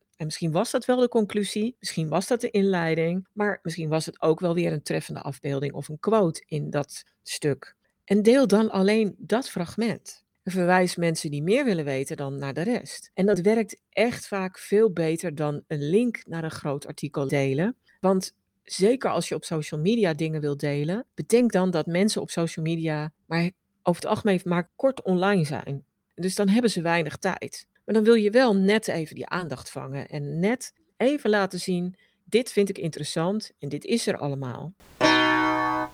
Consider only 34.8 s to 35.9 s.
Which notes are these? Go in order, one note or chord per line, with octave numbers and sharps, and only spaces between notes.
B2 D#4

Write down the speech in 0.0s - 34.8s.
En misschien was dat wel de conclusie, misschien was dat de inleiding, maar misschien was het ook wel weer een treffende afbeelding of een quote in dat stuk. En deel dan alleen dat fragment. En verwijs mensen die meer willen weten dan naar de rest. En dat werkt echt vaak veel beter dan een link naar een groot artikel delen. Want zeker als je op social media dingen wilt delen, bedenk dan dat mensen op social media maar over het algemeen maar kort online zijn. Dus dan hebben ze weinig tijd. Maar dan wil je wel net even die aandacht vangen en net even laten zien, dit vind ik interessant en dit is er allemaal.